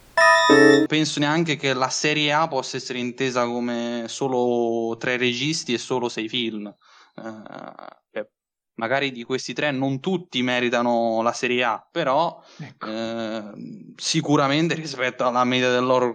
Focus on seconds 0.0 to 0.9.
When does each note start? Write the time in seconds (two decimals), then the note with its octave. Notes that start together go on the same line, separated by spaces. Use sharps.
0.18 E5 B5 D#6 A6 A#6
0.50 C#3 D#4 A4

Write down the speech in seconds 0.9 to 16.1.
penso neanche che la serie A possa essere intesa come solo tre registi e solo sei film. Eh, magari di questi tre non tutti meritano la Serie A, però ecco. eh, sicuramente rispetto alla media dell'horror